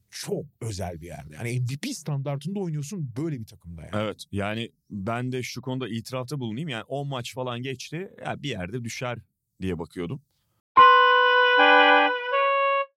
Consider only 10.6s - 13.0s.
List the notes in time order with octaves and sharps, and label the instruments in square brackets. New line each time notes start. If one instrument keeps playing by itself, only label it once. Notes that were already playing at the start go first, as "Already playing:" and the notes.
[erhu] B4 [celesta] C6
[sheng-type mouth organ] D4 G5 G#5
C#5